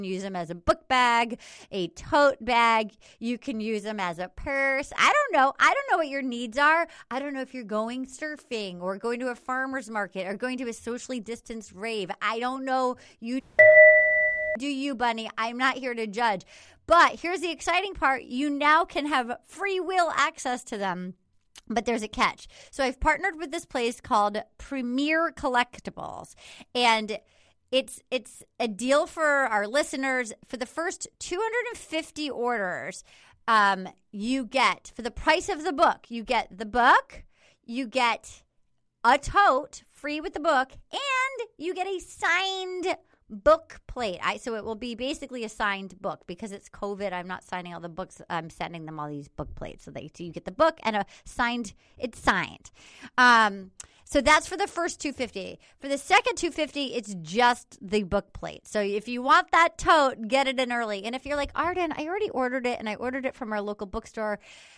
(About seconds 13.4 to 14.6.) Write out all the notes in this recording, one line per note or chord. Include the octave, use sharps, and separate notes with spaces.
D#5 B6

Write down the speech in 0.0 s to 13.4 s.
use them as a book bag, a tote bag. You can use them as a purse. I don't know. I don't know what your needs are. I don't know if you're going surfing or going to a farmer's market or going to a socially distanced rave. I don't know. You